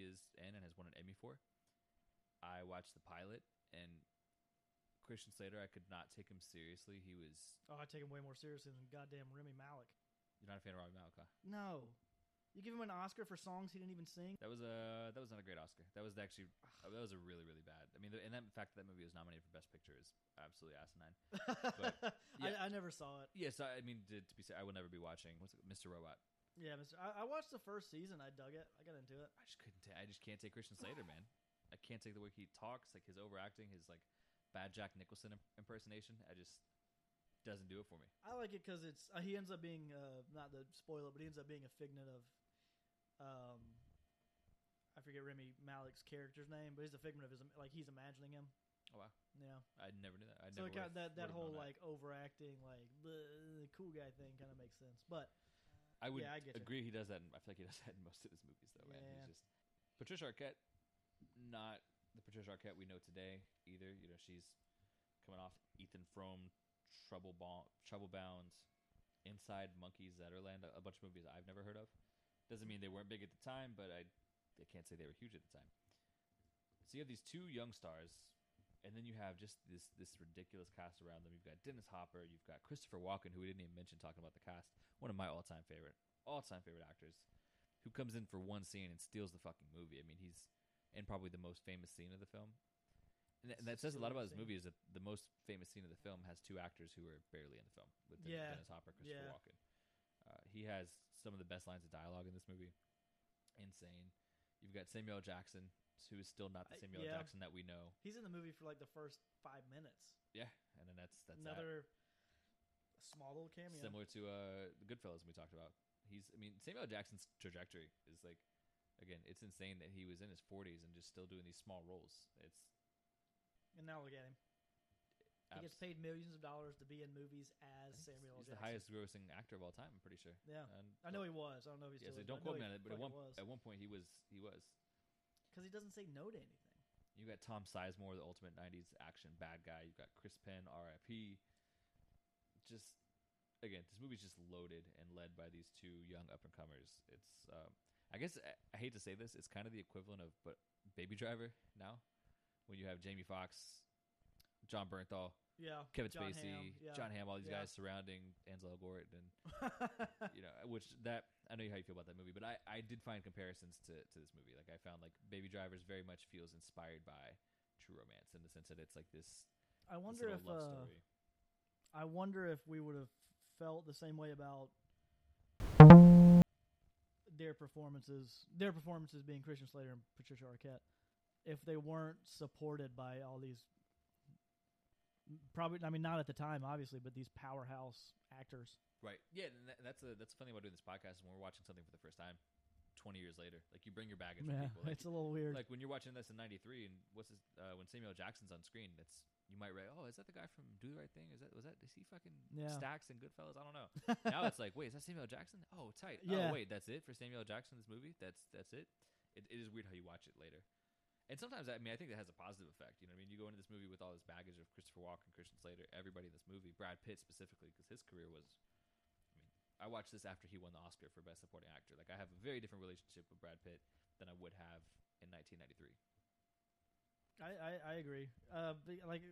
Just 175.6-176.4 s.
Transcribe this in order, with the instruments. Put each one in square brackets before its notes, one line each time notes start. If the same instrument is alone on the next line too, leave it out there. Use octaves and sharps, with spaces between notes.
[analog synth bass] D#3
F3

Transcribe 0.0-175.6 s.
is in and has won an Emmy for. I watched the pilot and Christian Slater. I could not take him seriously. He was. Oh, I take him way more seriously than goddamn Rami Malek. You're not a fan of Rami Malek, huh? No, You give him an Oscar for songs he didn't even sing. That was a that was not a great Oscar. That was actually that was a really really bad. I mean, the, and that fact that that movie was nominated for Best Picture is absolutely asinine. yeah. I, I never saw it. Yes, I, I mean to, to be said, I will never be watching. What's it, Mr. Robot? Yeah, Mr. I, I watched the first season. I dug it. I got into it. I just couldn't. ta- I just can't take Christian Slater, man. I can't take the way he talks, like his overacting, his like bad Jack Nicholson imp- impersonation. I just doesn't do it for me. I like it because it's uh, he ends up being uh, not the spoiler, but he ends up being a figment of, um, I forget Rami Malek's character's name, but he's a figment of his like he's imagining him. Oh wow, Yeah, I never knew that. I so never it kind of, that that whole like overacting, like the cool guy thing kind of makes sense. But I would yeah, I get you. agree. He does that. In, I feel like he does that in most of his movies, though. Man, Yeah. he's just Patricia Arquette, not the Patricia Arquette we know today either. You know, she's coming off Ethan Frome, Trouble Bound, Trouble Bound, Inside Monkeys Zetterland, a bunch of movies I've never heard of. Doesn't mean they weren't big at the time, but I, I can't say they were huge at the time. So you have these two young stars, and then you have just this this ridiculous cast around them. You've got Dennis Hopper, you've got Christopher Walken, who we didn't even mention talking about the cast. One of my all time favorite, all time favorite actors, who comes in for one scene and steals the fucking movie. I mean, he's in probably the most famous scene of the film. And that, and that says a lot about this movie is that the most famous scene of the film has two actors who are barely in the film with Den- Yeah. Dennis Hopper, Christopher Yeah. Walken. Uh, he has some of the best lines of dialogue in this movie. Insane. You've got Samuel Jackson, who is still not the Samuel L. yeah. Jackson that we know. he's in the movie for like the first five minutes. Yeah, and then that's that's that. Another small little cameo. similar to uh, the Goodfellas we talked about. He's, I mean, Samuel Jackson's trajectory is like, again, it's insane that he was in his 40s and just still doing these small roles. It's And now look at him. He gets paid millions of dollars to be in movies as Samuel He's Jackson. the highest grossing actor of all time. I'm pretty sure. Yeah, And, I know he was. I don't know if he's Yeah, still. so is, don't quote me on it, but at one was at one point he was he was. because he doesn't say no to anything. You got Tom Sizemore, the ultimate '90s action bad guy. You've got Chris Penn, R.I.P. Just again, this movie's just loaded and led by these two young up and comers. It's, um, I guess, I, I hate to say this, it's kind of the equivalent of, but Baby Driver now, when you have Jamie Foxx, Jon Bernthal, Yeah, Kevin John Spacey, Hamm, yeah. Jon Hamm, all these Yeah. guys surrounding Ansel Elgort, and you know, which that I know how you feel about that movie, but I, I did find comparisons to, to this movie. Like I found like Baby Drivers very much feels inspired by True Romance in the sense that it's like this. I wonder little if love uh. I wonder if we would have felt the same way about